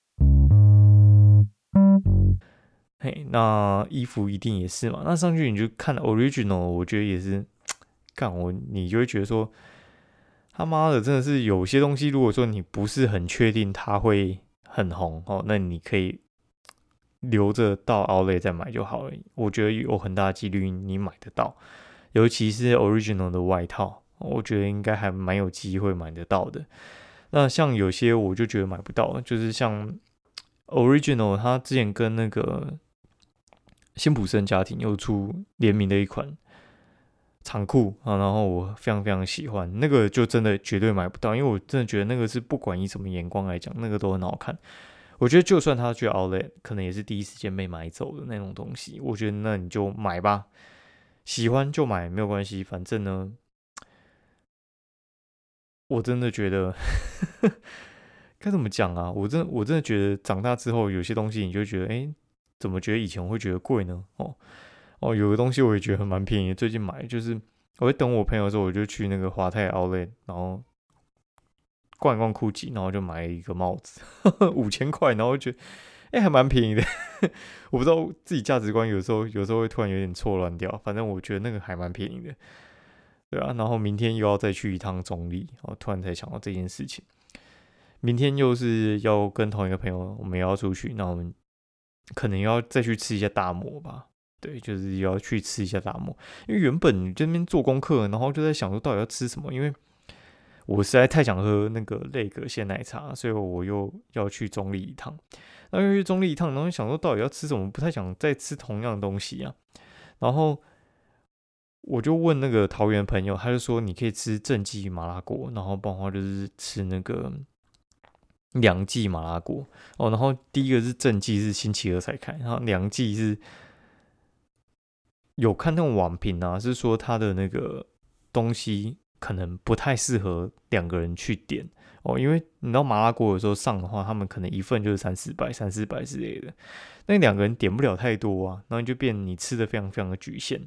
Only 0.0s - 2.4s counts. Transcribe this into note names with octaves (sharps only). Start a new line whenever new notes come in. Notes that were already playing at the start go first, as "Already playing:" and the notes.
C#2
G#2
G3
F#1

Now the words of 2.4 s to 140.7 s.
嘿，那衣服一定也是嘛？那上去你就看 Original，我觉得也是，干我你就会觉得说，他妈的真的是有些东西，如果说你不是很确定它会很红哦，那你可以 留着到 o u l e 再买就好了。我觉得有很大几率你买得到，尤其是 Original 的外套。我觉得应该还蛮有机会买得到的。那像有些我就觉得买不到，就是像 Original，它之前跟那个 辛普森家庭又出联名的一款长裤啊，然后我非常非常喜欢那个，就真的绝对买不到，因为我真的觉得那个是不管以什么眼光来讲，那个都很好看。我觉得就算他去 Outlet，可能也是第一时间被买走的那种东西。我觉得那你就买吧，喜欢就买，没有关系，反正呢。我真的觉得该怎么讲啊？我真我真的觉得长大之后，有些东西你就觉得，哎，怎么觉得以前会觉得贵呢？哦哦，有个东西我也觉得蛮便宜，最近买就是我会等我朋友的时候，我就去那个华泰奥莱，然后逛一逛酷奇，然后就买一个帽子，五千块，然后觉得哎还蛮便宜的。我不知道自己价值观有时候有时候会突然有点错乱掉，反正我觉得那个还蛮便宜的。对啊，然后明天又要再去一趟中立，我突然才想到这件事情。明天又是要跟同一个朋友，我们要出去，那我们可能要再去吃一下大摩吧。对，就是要去吃一下大摩，因为原本这边做功课，然后就在想说到底要吃什么，因为我实在太想喝那个类格鲜奶茶，所以我又要去中立一趟。那又去中立一趟，然后想说到底要吃什么，不太想再吃同样的东西啊，然后。我就问那个桃园朋友，他就说你可以吃正记麻辣锅，然后包括就是吃那个凉记麻辣锅哦。然后第一个是正记是星期二才开，然后凉记是有看那种网评啊，是说它的那个东西可能不太适合两个人去点哦，因为你知道麻辣锅有时候上的话，他们可能一份就是三四百、三四百之类的，那两个人点不了太多啊，然后就变你吃的非常非常的局限，